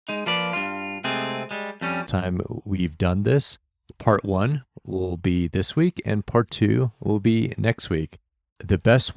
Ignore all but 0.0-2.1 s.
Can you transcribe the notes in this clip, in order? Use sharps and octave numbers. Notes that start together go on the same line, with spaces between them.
G#3 D#4
F3 A#3 F4 B4 D5
G2 F4
C3 G#3 A3 C4 G#4
G3 G#3
F2 G3 C#4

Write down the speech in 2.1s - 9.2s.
time we've done this. Part one will be this week, and part two will be next week. The best